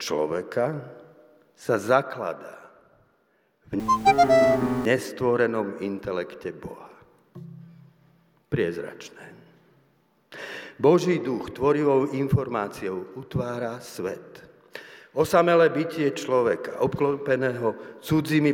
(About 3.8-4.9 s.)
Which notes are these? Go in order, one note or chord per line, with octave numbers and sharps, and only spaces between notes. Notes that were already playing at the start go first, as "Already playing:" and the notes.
Already playing: A2
C6
C#3 G5
F5
C3
E5
B2
C3
B2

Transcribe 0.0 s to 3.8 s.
človeka sa zakladá v